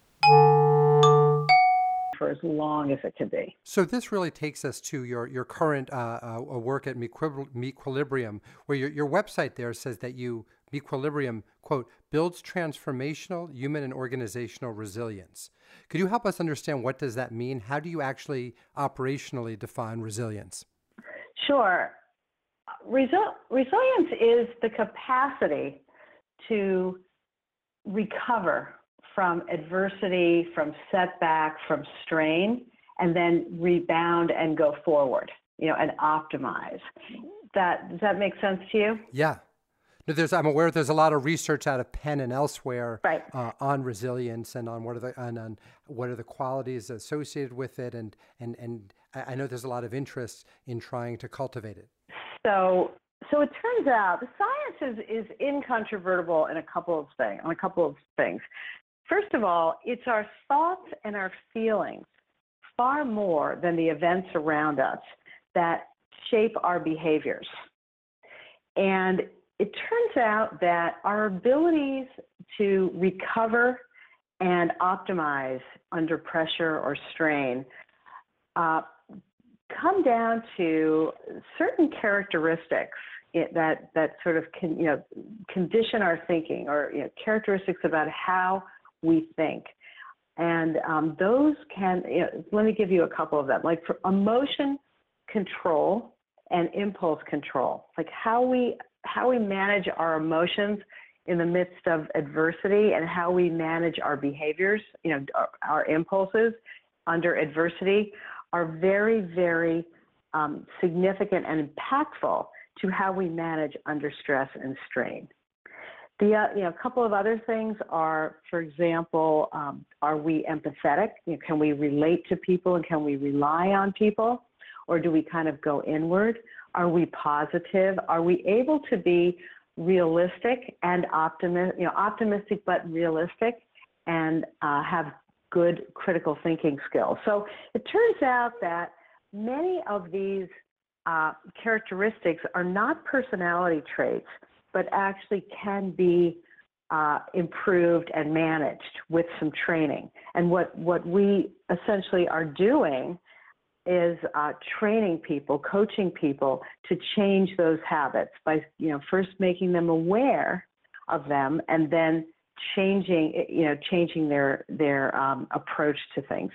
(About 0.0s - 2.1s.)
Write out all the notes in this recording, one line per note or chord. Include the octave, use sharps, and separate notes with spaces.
D3 G#5
D6
F#5